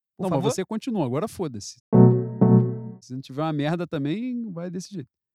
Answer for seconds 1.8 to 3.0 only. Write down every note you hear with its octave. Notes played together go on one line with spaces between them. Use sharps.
B2 F#3 A3
B2 F#3 A3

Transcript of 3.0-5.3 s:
Se não tiver uma merda também, vai desse jeito.